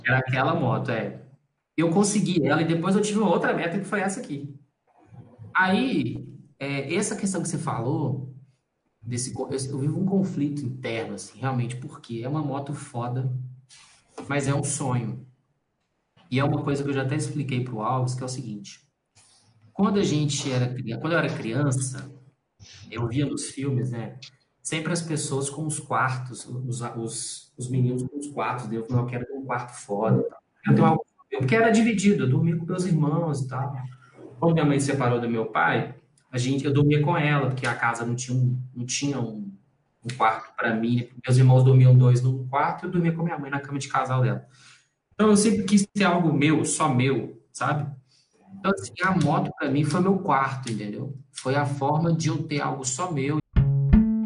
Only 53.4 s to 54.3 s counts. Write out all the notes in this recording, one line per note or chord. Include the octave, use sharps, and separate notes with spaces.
C#3
A3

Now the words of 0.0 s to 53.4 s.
Era aquela moto, é. Eu consegui ela e depois eu tive uma outra meta que foi essa aqui. Aí, é, essa questão que você falou, desse, eu, eu vivo um conflito interno, assim, realmente, porque é uma moto foda, mas é um sonho. E é uma coisa que eu já até expliquei pro Alves, que é o seguinte. Quando a gente era quando eu era criança, eu via nos filmes, né? Sempre as pessoas com os quartos, os, os, os meninos com os quartos. Eu falei, eu quero ter um quarto foda. Eu tenho algo, porque era dividido, eu dormia com meus irmãos e tal. Quando minha mãe se separou do meu pai, a gente, eu dormia com ela, porque a casa não tinha um, não tinha um, um quarto para mim. Meus irmãos dormiam dois num quarto, eu dormia com minha mãe na cama de casal dela. Então eu sempre quis ter algo meu, só meu, sabe? Então, assim, a moto para mim foi meu quarto, entendeu? Foi a forma de eu ter algo só meu.